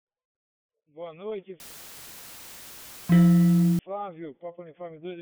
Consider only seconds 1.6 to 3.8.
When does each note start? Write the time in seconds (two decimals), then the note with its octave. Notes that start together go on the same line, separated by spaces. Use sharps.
3.09 F3 E4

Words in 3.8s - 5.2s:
Flávio. Papo Uniforme 2,